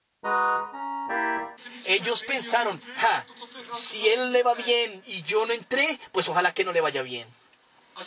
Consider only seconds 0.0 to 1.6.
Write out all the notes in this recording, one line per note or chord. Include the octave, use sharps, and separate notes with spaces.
G#3 F#4 B4 D#5 A#5
C#4 A#5
A#3 E4 G4 D5 E5 G5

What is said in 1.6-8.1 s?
Ellos pensaron, ja, si él le va bien y yo no entré, pues ojalá que no le vaya bien.